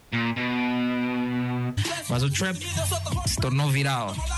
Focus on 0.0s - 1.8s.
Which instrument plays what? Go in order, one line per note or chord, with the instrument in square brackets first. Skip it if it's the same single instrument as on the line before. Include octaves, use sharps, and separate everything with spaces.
[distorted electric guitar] A#2
B2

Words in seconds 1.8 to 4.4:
Mas o trap se tornou viral,